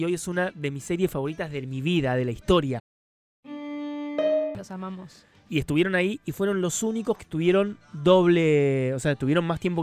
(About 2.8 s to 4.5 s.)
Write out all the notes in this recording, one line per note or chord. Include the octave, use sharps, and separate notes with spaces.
D4
D#5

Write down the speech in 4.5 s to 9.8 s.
Los amamos. Y estuvieron ahí y fueron los únicos que tuvieron doble, o sea, tuvieron más tiempo